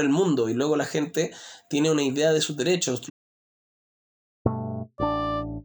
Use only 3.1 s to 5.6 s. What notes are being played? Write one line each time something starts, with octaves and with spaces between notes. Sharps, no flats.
G2 B2 A3
A1 D4 D5